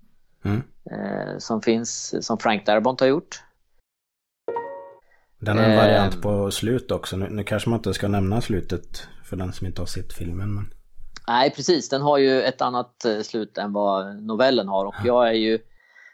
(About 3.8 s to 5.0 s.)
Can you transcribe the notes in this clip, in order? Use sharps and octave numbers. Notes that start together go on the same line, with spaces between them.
A#4
A#5
C#5